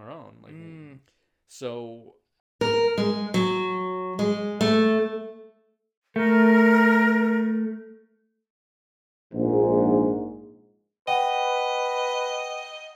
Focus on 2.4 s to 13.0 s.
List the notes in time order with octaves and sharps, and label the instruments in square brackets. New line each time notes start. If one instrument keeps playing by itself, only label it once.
[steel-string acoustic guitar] A#4
G#3
F#3
G#3
A3
[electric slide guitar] A3 [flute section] A#4
[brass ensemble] A#1 G#2
[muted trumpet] B4 [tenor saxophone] D#5 [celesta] F#5 G5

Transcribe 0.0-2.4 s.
our own like Mm. so,